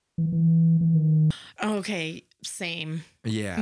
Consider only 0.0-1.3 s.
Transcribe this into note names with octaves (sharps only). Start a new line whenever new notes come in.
E3
E3
E3
D#3